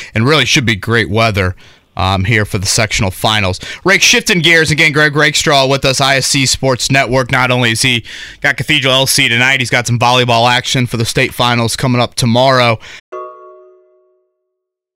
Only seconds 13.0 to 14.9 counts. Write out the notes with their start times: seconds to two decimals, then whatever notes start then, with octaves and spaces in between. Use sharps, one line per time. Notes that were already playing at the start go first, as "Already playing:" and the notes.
13.12 F#4 A4 B4 D#5 C#6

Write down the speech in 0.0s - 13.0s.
and really should be great weather um, here for the sectional finals. Rake shifting gears again. Greg Rakestraw with us, ISC Sports Network. Not only is he got Cathedral LC tonight, he's got some volleyball action for the state finals coming up tomorrow.